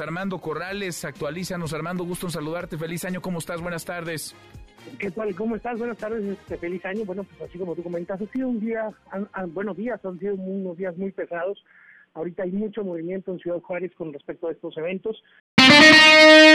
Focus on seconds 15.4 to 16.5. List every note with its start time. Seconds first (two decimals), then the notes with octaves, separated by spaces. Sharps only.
15.59 C4
15.70 D4
15.81 D#4
15.92 D#4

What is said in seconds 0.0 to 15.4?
Armando Corrales, actualízanos. Armando, gusto en saludarte. Feliz año, ¿cómo estás? Buenas tardes. ¿Qué tal? ¿Cómo estás? Buenas tardes, este, feliz año. Bueno, pues así como tú comentas, ha sido un día, buenos días, han sido unos días muy pesados. Ahorita hay mucho movimiento en Ciudad Juárez con respecto a estos eventos.